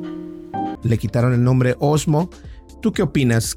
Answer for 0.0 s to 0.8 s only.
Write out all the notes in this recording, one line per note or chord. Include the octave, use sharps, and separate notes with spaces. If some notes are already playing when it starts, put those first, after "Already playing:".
Already playing: F3 D#4
A#2 G3 C4 D#4 G5